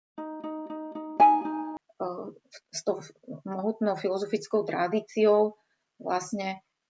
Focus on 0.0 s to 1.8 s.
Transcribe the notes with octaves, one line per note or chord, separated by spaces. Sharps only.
D#4
D#4
D#4
D#4
D#4 G#5
D#4